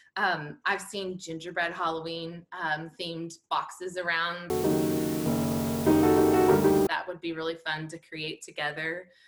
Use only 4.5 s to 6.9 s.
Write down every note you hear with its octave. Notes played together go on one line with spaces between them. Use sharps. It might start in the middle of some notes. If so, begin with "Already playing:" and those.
Already playing: F#1 F#2 D#3 F#4 A4
F#1 F#2 D#3 D#4 G4
F#1 F#2 D#3
F#1 F#2 D#3 D#4 G4
F#4 A4
D#4 G4
F#4 A4
D2 D3 G3 G4 A#4
D#4 G4